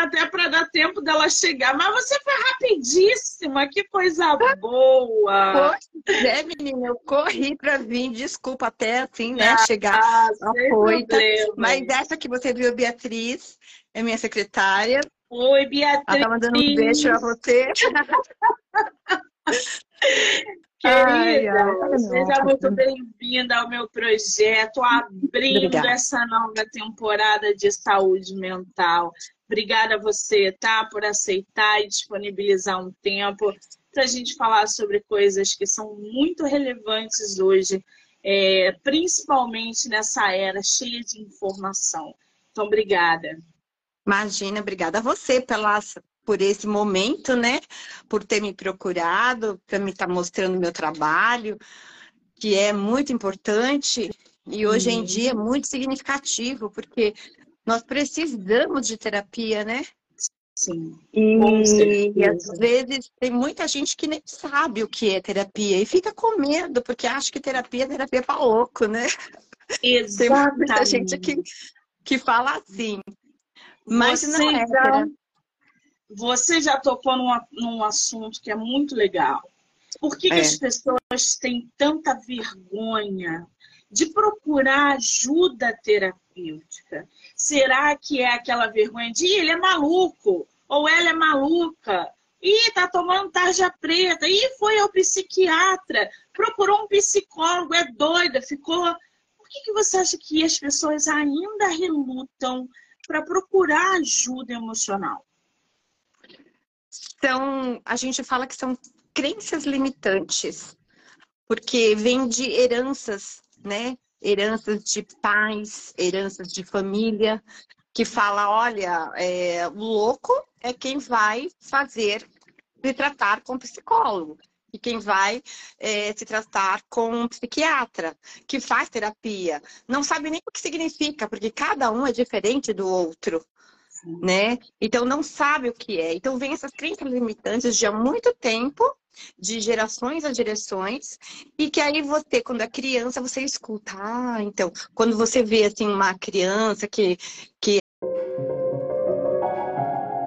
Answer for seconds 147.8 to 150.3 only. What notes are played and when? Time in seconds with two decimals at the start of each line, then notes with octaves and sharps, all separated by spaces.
148.02 F#3 C5
148.38 C#3
148.49 C5
148.72 C#3 C#5
148.90 C5 D5
149.07 F#3 C#5 D#5
149.25 C#5 D#5
149.42 F#3 F#5 G#5
149.60 F#5 G#5
149.77 C#3 F5 G5
149.94 F5 G5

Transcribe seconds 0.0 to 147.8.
até para dar tempo dela chegar. Mas você foi rapidíssima, que coisa boa. É, menina, eu corri para vir, desculpa até assim, né, ah, chegar ah, afoita. Mas essa que você viu, Beatriz, é minha secretária. Oi, Beatriz. Ela tá mandando um beijo para você. Querida, ai, ai, seja muito bem-vinda ao meu projeto, abrindo Obrigada. essa nova temporada de saúde mental. Obrigada a você, tá? Por aceitar e disponibilizar um tempo para a gente falar sobre coisas que são muito relevantes hoje, é, principalmente nessa era cheia de informação. Então, obrigada. Imagina, obrigada a você pela por esse momento, né? Por ter me procurado, para me estar tá mostrando meu trabalho, que é muito importante e hoje em dia é muito significativo, porque nós precisamos de terapia, né? Sim. E, e, às vezes tem muita gente que nem sabe o que é terapia e fica com medo, porque acha que terapia é terapia para louco, né? Exatamente. Tem muita gente que, que fala assim. Mas Você não é. Já, você já tocou num, num assunto que é muito legal. Por que, é. que as pessoas têm tanta vergonha de procurar ajuda terapêutica? Será que é aquela vergonha de ele é maluco? Ou ela é maluca? Ih, tá tomando tarja preta. Ih, foi ao psiquiatra. Procurou um psicólogo, é doida, ficou. Por que, que você acha que as pessoas ainda relutam para procurar ajuda emocional? São, a gente fala que são crenças limitantes. porque vem de heranças, né? Heranças de pais, heranças de família, que fala, olha, é, o louco é quem vai fazer se tratar com psicólogo e quem vai é, se tratar com psiquiatra, que faz terapia. Não sabe nem o que significa, porque cada um é diferente do outro. Né? Então não sabe o que é. Então vem essas crenças limitantes de há muito tempo, de gerações a gerações, e que aí você, quando é criança, você escuta. Ah, então, quando você vê assim uma criança que, que